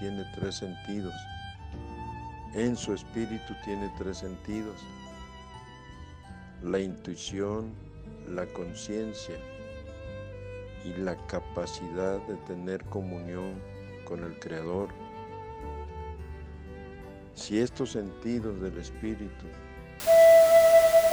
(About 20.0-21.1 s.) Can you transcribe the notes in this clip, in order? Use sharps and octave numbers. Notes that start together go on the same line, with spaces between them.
E5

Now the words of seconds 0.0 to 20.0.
tiene tres sentidos, en su espíritu tiene tres sentidos, la intuición, la conciencia y la capacidad de tener comunión con el Creador. Si estos sentidos del espíritu